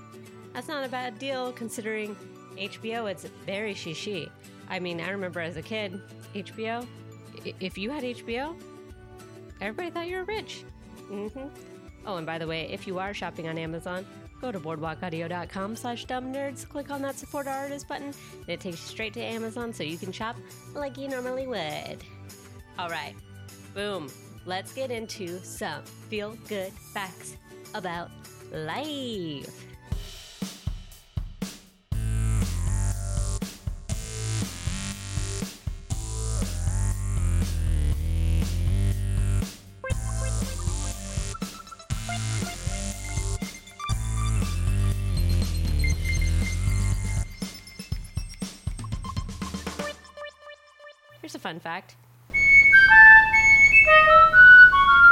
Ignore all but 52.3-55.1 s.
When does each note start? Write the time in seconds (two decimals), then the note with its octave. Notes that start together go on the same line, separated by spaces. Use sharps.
52.34 C#7
52.73 G6
52.90 A5
53.33 C#7
53.72 E7
53.86 D#5
54.09 E6
54.33 F#6
54.72 C#6
54.88 F6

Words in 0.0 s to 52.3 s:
That's not a bad deal considering HBO, it's very shishi. I mean, I remember as a kid, HBO, if you had HBO, everybody thought you were rich. Mm-hmm. Oh, and by the way, if you are shopping on Amazon, go to boardwalkaudio.com slash dumbnerds, click on that support our artist button, and it takes you straight to Amazon so you can shop like you normally would. All right, boom. Let's get into some feel good facts about life. Fun fact